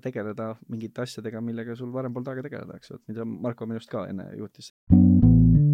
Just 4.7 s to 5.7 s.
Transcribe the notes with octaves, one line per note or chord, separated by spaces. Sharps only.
F#2 F#3 B3 D4
A1 A2 E3 B3
D3